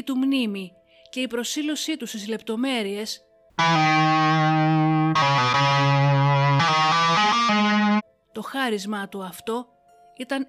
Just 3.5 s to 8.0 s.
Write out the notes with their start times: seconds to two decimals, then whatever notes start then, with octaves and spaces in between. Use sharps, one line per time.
3.59 E3
3.75 D#3
5.15 D#3
5.22 C#3
5.38 B2
5.54 C#3
6.59 E3
6.68 D#3
6.92 E3
7.16 G#3
7.33 A#3
7.49 G#3